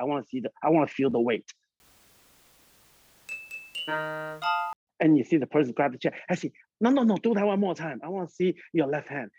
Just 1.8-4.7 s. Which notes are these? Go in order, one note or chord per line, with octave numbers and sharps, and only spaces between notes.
E7
E7
F7 F#7
D#3
F5 A5 B5 D#6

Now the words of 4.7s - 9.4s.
And you see the person grab the chair. I say, no, no, no, do that one more time. I want to see your left hand.